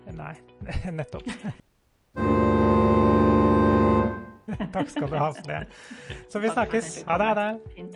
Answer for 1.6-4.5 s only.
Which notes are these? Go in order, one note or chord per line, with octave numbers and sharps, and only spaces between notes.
D2 G2 A#2 C5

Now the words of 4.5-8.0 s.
takk skal du ha for det. Så vi snakkes. Ha det. Ha det.